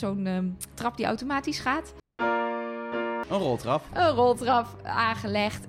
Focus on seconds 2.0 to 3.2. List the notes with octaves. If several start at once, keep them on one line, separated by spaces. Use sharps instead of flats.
A#3 F4 A#4 D5
A#3 F4 A#4 D5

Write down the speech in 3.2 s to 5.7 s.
Een roltrap. Een roltrap aangelegd.